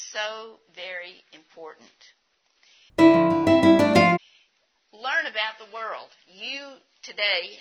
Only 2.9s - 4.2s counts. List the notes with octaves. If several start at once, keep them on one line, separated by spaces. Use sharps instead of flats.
D3 E4 E5
F3
D3
C4 E4 E5
G3 E4 E5
A3 D4 D5
F3 F4 F5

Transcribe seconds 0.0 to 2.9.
so very important.